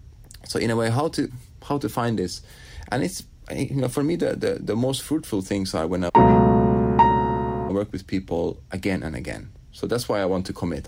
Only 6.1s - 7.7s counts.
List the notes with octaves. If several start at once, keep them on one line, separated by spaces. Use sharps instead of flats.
C#2 B2 F#3 A3 A#5
A#5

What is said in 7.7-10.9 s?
work with people again and again. So that's why I want to commit.